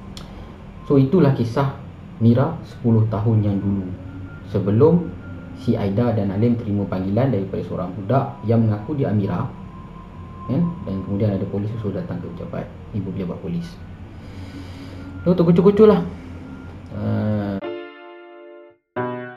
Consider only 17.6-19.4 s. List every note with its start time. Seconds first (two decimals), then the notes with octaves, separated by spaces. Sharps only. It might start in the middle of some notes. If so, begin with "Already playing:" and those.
17.62 D4 F4 A4
18.96 B2 F#4 G4